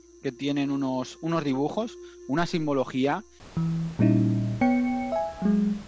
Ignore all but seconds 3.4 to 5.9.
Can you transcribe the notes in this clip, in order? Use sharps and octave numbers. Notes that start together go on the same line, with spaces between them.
E3
A#2 G3 C#4 D#4 E4
B3 C#5 G5 C#7
E5 G#5
F#3 G#3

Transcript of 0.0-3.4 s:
que tienen unos, unos dibujos, una simbología,